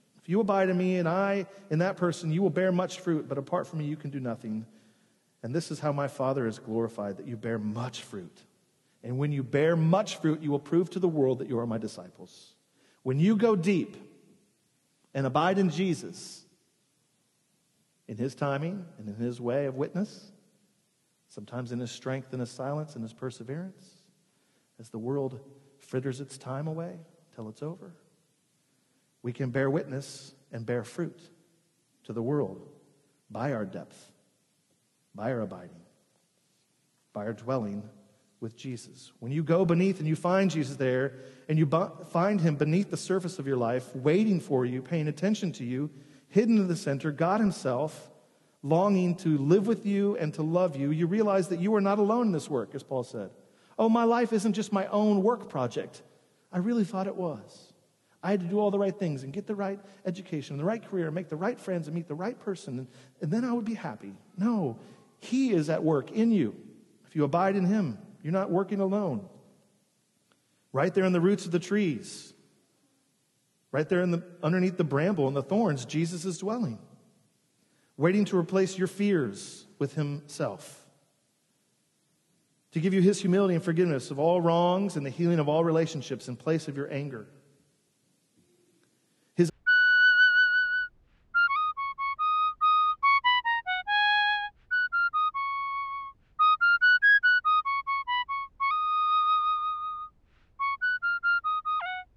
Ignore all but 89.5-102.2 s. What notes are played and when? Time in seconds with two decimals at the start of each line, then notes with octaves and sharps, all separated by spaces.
89.67 F#6
91.35 F6
91.49 C#6
91.56 D#6
91.77 C#6
91.98 C#6
92.19 D#6
92.61 D#6
93.03 C#6
93.24 B5
93.45 A#5
93.66 F#5
93.87 G#5
94.71 F#6
94.92 F6
95.14 D#6
95.34 C#6
96.39 D#6
96.61 F6
96.81 F#6
97.02 G#6
97.23 F#6
97.45 D#6
97.65 C#6
97.87 C#6
98.07 B5
98.29 C#6
98.60 C#6
98.71 D#6
100.60 C#6
100.81 F#6
101.02 F6
101.23 F6
101.44 D#6
101.65 D#6
101.81 F5
101.86 F#5